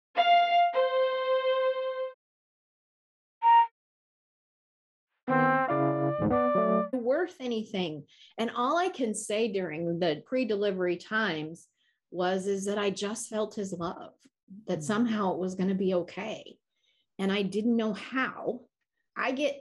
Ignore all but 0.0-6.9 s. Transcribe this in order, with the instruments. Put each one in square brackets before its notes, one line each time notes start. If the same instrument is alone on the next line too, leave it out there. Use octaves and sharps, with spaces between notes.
[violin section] F5
C5
[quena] A#5
[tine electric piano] D#3 B3 [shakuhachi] C4
[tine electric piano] C#3 E4 F5 [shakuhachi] D5
[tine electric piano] A1 D2 G#2
[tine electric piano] B3 [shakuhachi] D5
[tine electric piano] F#3 A3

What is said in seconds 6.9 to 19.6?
worth anything? And all I can say during the pre delivery times was, is that I just felt his love, that Mhm. somehow it was going to be okay. And I didn't know how. I get